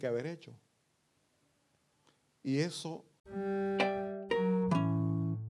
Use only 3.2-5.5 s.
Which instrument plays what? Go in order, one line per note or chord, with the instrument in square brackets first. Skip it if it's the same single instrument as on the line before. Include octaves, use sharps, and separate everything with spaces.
[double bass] G3
[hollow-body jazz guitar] D5 E5 G5
[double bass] F#3 [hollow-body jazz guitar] A#4
[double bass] A2 [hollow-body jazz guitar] E3 C#4